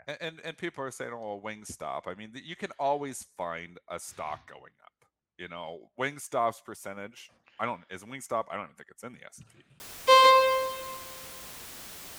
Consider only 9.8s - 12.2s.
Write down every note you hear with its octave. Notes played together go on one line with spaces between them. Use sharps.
C5